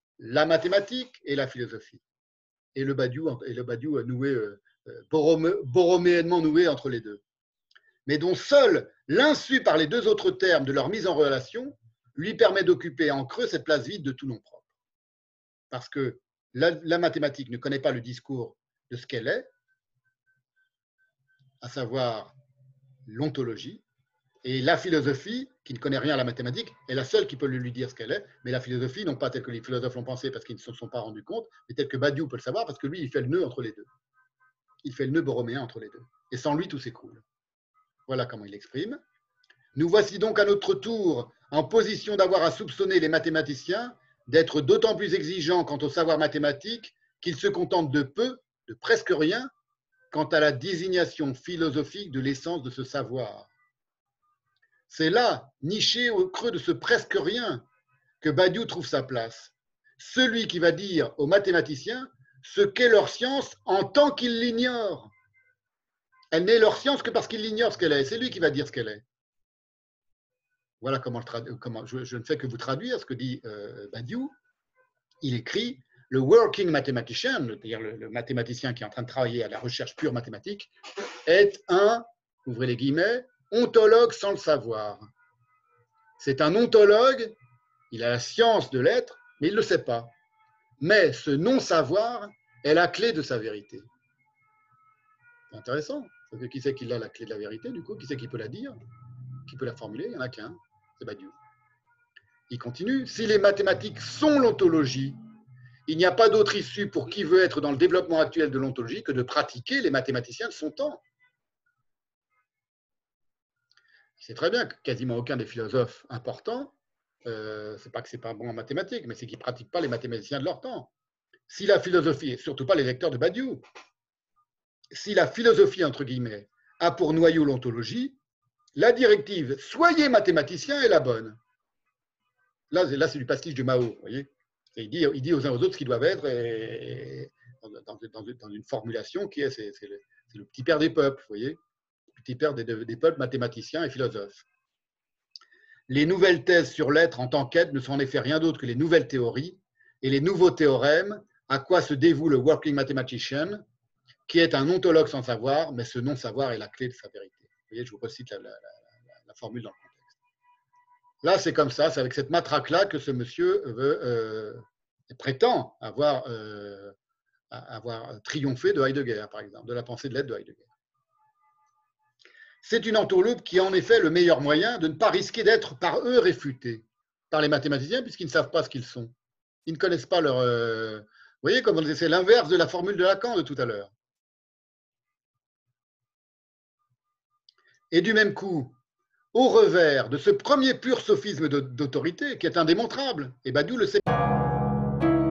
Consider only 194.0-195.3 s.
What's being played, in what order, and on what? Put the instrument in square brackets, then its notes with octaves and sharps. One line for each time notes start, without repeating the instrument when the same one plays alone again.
[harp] E1 C#2 A#4 F#5 G#5 D6
C#4 D#4 E4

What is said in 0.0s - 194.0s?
la mathématique et la philosophie. Et le Badiou, et le noué, euh, euh noué entre les deux. Mais dont seul l'insu par les deux autres termes de leur mise en relation lui permet d'occuper en creux cette place vide de tout nom propre. Parce que la mathématique ne connaît pas le discours de ce qu'elle est, à savoir l'ontologie, et la philosophie, qui ne connaît rien à la mathématique, est la seule qui peut lui dire ce qu'elle est. Mais la philosophie, non pas telle que les philosophes l'ont pensé parce qu'ils ne se sont pas rendus compte, mais telle que Badiou peut le savoir parce que lui, il fait le nœud entre les deux. Il fait le nœud borroméen entre les deux. Et sans lui, tout s'écroule. Voilà comment il l'exprime. Nous voici donc à notre tour en position d'avoir à soupçonner les mathématiciens d'être d'autant plus exigeants quant au savoir mathématique qu'ils se contentent de peu, de presque rien, quant à la désignation philosophique de l'essence de ce savoir c'est là, niché au creux de ce presque rien, que Badiou trouve sa place. Celui qui va dire aux mathématiciens ce qu'est leur science en tant qu'ils l'ignorent. Elle n'est leur science que parce qu'ils l'ignorent ce qu'elle est. C'est lui qui va dire ce qu'elle est. voilà comment, je, ne fais que vous traduire ce que dit euh, Badiou. Il écrit le working mathematician, c'est-à-dire le, mathématicien qui est en train de travailler à la recherche pure mathématique, est un, ouvrez les guillemets, ontologue sans le savoir. C'est un ontologue, il a la science de l'être, mais il ne le sait pas. Mais ce non-savoir est la clé de sa vérité. C'est intéressant. Qui c'est qui a la clé de la vérité, du coup Qui c'est qui peut la dire Qui peut la formuler? Il n'y en a qu'un, c'est Badiou. Il continue. Si les mathématiques sont l'ontologie, il n'y a pas d'autre issue pour qui veut être dans le développement actuel de l'ontologie que de pratiquer les mathématiciens de son temps. C'est très bien que quasiment aucun des philosophes importants, euh, c'est pas que c'est pas bon en mathématiques, mais c'est qu'ils pratiquent pas les mathématiciens de leur temps. Si la philosophie, et surtout pas les lecteurs de Badiou, si la philosophie, entre guillemets, a pour noyau l'ontologie, la directive soyez mathématicien est la bonne. Là, là c'est du pastiche de Mao, vous voyez il dit, il dit aux uns aux autres ce qu'ils doivent être dans, une formulation qui est c'est, le, petit père des peuples, vous voyez, le des, peuples mathématiciens et philosophes. Les nouvelles thèses sur l'être en tant qu'être ne sont en effet rien d'autre que les nouvelles théories et les nouveaux théorèmes à quoi se dévoue le working mathematician, qui est un ontologue sans savoir, mais ce non-savoir est la clé de sa vérité. Vous voyez, je vous recite la, formule dans le Là, c'est comme ça, c'est avec cette matraque-là que ce monsieur veut, euh, prétend avoir, euh, avoir triomphé de Heidegger, par exemple, de la pensée de l'aide de Heidegger. C'est une entourloupe qui est en effet le meilleur moyen de ne pas risquer d'être par eux réfutés, par les mathématiciens, puisqu'ils ne savent pas ce qu'ils sont. Ils ne connaissent pas leur. Euh, vous voyez, comme c'est l'inverse de la formule de Lacan de tout à l'heure. Et du même coup, au revers de ce premier pur sophisme d'autorité qui est indémontrable, et Badiou le sait